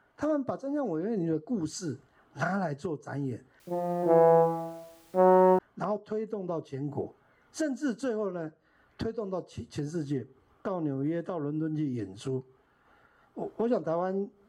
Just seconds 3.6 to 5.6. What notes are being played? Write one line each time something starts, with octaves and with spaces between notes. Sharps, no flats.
F3
E3
F#3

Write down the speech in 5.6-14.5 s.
然后推动到全国，甚至最后呢，推动到全全世界，到纽约、到伦敦去演出。我我想台湾